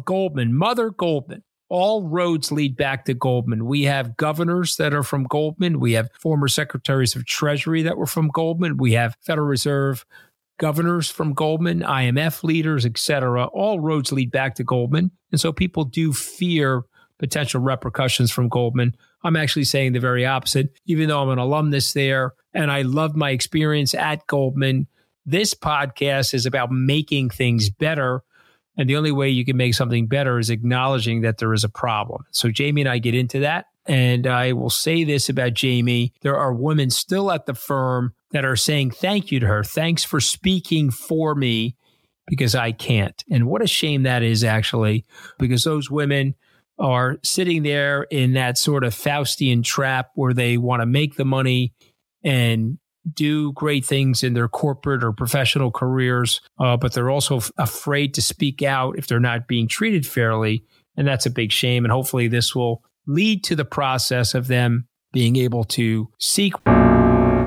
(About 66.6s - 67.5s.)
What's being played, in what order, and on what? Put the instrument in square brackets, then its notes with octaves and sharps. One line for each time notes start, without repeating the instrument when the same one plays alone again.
[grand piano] B1 F#2 A#2